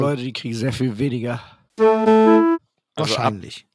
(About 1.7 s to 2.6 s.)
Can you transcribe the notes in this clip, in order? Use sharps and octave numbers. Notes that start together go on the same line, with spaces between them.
A3
A3
E4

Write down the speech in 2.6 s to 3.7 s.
Also ab- Wahrscheinlich.